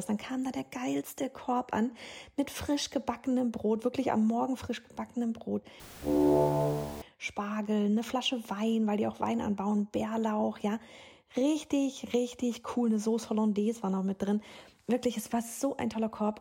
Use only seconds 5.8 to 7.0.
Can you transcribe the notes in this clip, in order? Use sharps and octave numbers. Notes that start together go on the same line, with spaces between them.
D2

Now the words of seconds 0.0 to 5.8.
Dann kam da der geilste Korb an mit frisch gebackenem Brot, wirklich am Morgen frisch gebackenem Brot,